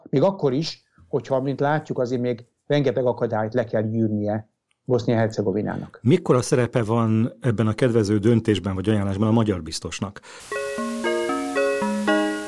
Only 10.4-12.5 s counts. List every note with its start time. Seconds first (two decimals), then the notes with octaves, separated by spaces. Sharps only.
10.52 G#4 C#5
10.78 A#3
11.04 F4 A#4 D#5
11.29 C#4
11.56 G#4 C#5
11.82 G#3
12.07 D#4 G#4 D#5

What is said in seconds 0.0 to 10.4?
még akkor is, hogyha, mint látjuk, azért még rengeteg akadályt le kell gyűrnie Bosznia-Hercegovinának. Mikor a szerepe van ebben a kedvező döntésben vagy ajánlásban a magyar biztosnak?